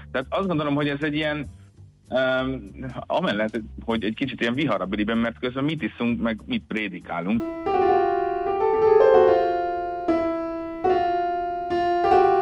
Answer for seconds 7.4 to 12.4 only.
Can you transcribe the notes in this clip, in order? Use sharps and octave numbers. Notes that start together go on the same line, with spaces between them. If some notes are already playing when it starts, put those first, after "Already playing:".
Already playing: E4
G4
F#4
F4
F#4
G4
A4
G4
A4
G#4
C5
F#4
F4
E4
F#4
F4
F4
G4
F#4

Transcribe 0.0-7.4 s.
Tehát azt gondolom, hogy ez egy ilyen Um, amellett, hogy egy kicsit ilyen viharabeliben, mert közben mit iszunk, meg mit prédikálunk.